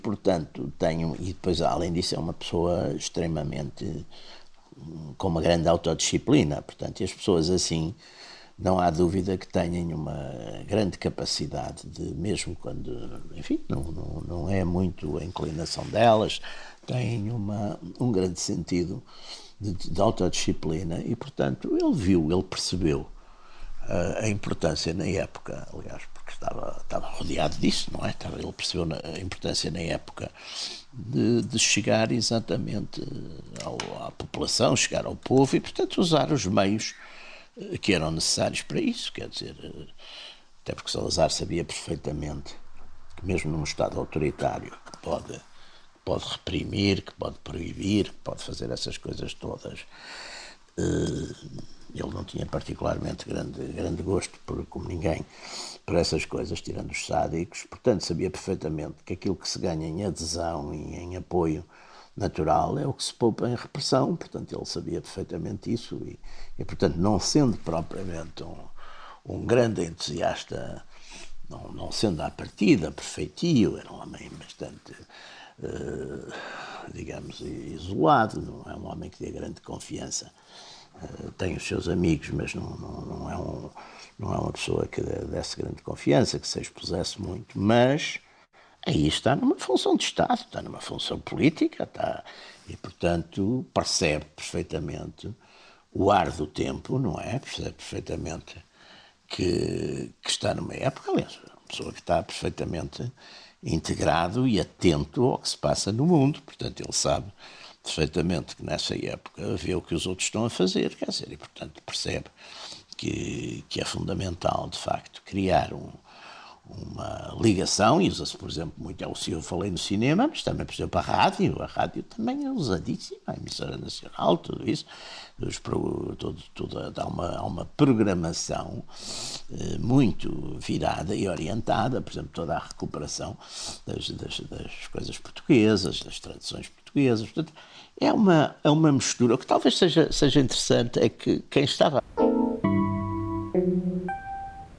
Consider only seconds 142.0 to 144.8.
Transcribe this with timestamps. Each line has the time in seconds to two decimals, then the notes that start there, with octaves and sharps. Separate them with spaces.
142.17 A#3 C4 D#4 A4 A#4
142.64 G#1 G2 E4 B5 C#6
143.55 F3 F#3
144.08 G5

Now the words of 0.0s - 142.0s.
portanto, tenho. E depois, além disso, é uma pessoa extremamente. com uma grande autodisciplina. Portanto, e as pessoas assim não há dúvida que têm uma grande capacidade de, mesmo quando, enfim, não, não, não é muito a inclinação delas, têm uma, um grande sentido de, de autodisciplina e, portanto, ele viu, ele percebeu uh, a importância na época, aliás, porque estava, estava rodeado disso, não é? Ele percebeu a importância na época de, de chegar exatamente ao, à população, chegar ao povo e, portanto, usar os meios que eram necessários para isso, quer dizer, até porque Salazar sabia perfeitamente que mesmo num Estado autoritário que pode, pode reprimir, que pode proibir, que pode fazer essas coisas todas, eh, ele não tinha particularmente grande, grande gosto, por, como ninguém, por essas coisas, tirando os sádicos, portanto sabia perfeitamente que aquilo que se ganha em adesão e em apoio natural é o que se poupa em repressão, portanto ele sabia perfeitamente isso e, e portanto não sendo propriamente um, um grande entusiasta, não, não sendo à partida perfeitio, era um homem bastante, uh, digamos, isolado, não é? Um homem que tinha grande confiança, tem os seus amigos, mas não, não, não, é um, não é uma pessoa que desse grande confiança, que se expusesse muito, mas aí está numa função de Estado, está numa função política, está, e portanto percebe perfeitamente o ar do tempo, não é? Percebe perfeitamente que, que está numa época, aliás, uma pessoa que está perfeitamente integrado e atento ao que se passa no mundo, portanto ele sabe perfeitamente que nessa época vê o que os outros estão a fazer, quer dizer, e portanto percebe que, que é fundamental, de facto, criar um, uma ligação, e usa-se, por exemplo, muito, é o eu falei no cinema, mas também, por exemplo, a rádio, a rádio também é usadíssima, a emissora nacional, tudo isso, os, todo, tudo, há, uma, há uma programação eh, muito virada e orientada, por exemplo, toda a recuperação das, das, das coisas portuguesas, das tradições portuguesas, portanto, é uma, é uma mistura, o que talvez seja, seja interessante é que quem estava